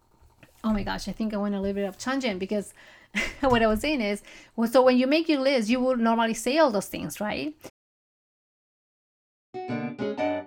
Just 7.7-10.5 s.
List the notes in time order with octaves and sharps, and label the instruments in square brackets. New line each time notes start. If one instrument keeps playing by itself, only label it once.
[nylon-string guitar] F#4
B2 D3 A#3 D4
G#3 C#4 G#4
F#2 G3 D4 D#5 F#5 A5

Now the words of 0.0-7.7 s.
oh my gosh, I think I went a little bit of tangent because what I was saying is, well, so when you make your list, you would normally say all those things, right?